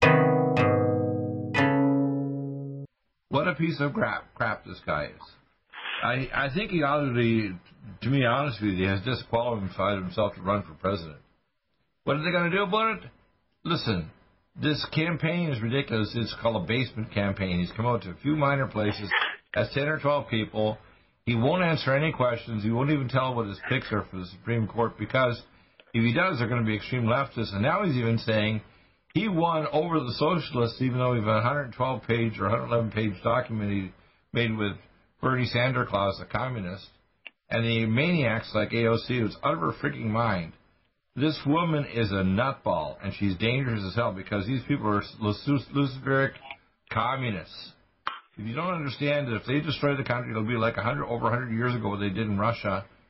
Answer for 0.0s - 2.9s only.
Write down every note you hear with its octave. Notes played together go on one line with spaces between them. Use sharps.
C3 D#3 F#3 B3 D#4 B4
G#2 B2
C#3 A4 B4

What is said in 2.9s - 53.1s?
What a piece of crap, crap this guy is. I, I think he ought to be, to be honest with you, he has disqualified himself to run for president. What are they going to do about it? Listen, this campaign is ridiculous. It's called a basement campaign. He's come out to a few minor places, has 10 or 12 people, he won't answer any questions. He won't even tell what his picks are for the Supreme Court because if he does, they're going to be extreme leftists. And now he's even saying he won over the socialists, even though we have a 112 page or 111 page document he made with Bernie Sanders Claus, a communist, and the maniacs like AOC who's out of her freaking mind. This woman is a nutball, and she's dangerous as hell because these people are Luciferic communists. If you don't understand that if they destroy the country, it'll be like a hundred over a hundred years ago what they did in Russia